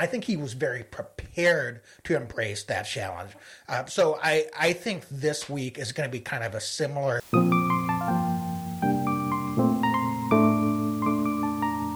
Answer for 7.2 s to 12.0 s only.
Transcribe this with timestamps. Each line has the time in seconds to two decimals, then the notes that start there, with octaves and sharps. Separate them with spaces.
7.33 A#2 F3 C4 D#6
7.52 D6
7.70 C6
7.89 A5
8.01 F5
8.08 G2 F3 A#3 G5
8.82 C3 G3 A#3 D4 G5
9.07 D6
9.32 C6
9.57 A#2 A3 C4
9.83 A#5
9.94 C6
10.31 A2 A3 D4 D6
11.02 C6
11.06 A#2 A3 D4 D6
11.26 D6
11.43 A5
11.62 A#5